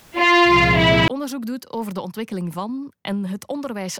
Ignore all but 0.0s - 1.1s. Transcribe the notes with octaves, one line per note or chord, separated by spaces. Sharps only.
F4
C2 A#2 F3 G#3
E4